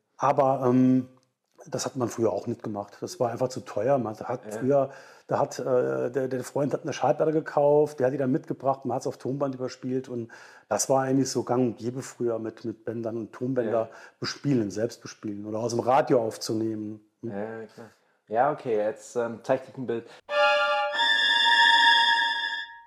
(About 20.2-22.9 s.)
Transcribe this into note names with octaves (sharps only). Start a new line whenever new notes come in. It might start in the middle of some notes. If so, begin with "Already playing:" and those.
D5 G#5 F6
A#5 G#6 A6